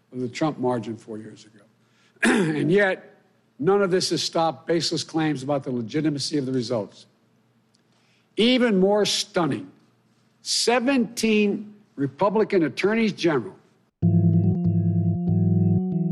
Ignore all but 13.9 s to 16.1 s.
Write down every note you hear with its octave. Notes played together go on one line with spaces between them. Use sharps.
G#2 E3 F3
F3
F#3
F3
G#2 E3
G#2 E3 F#3
E3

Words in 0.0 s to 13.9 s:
of the Trump margin four years ago. and yet, none of this has stopped baseless claims about the legitimacy of the results. Even more stunning, 17 Republican attorneys general